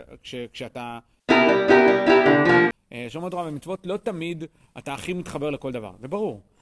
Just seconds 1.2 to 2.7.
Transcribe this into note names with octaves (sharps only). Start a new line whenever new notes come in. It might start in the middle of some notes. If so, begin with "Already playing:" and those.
B3 E4 G4 A#4
G3
B3 E4 G4 A#4
G3
B3 E4 G4 A#4
D3
F3 A#3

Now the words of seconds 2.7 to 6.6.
אה, שומר תורה ומצוות, לא תמיד אתה הכי מתחבר לכל דבר, זה ברור.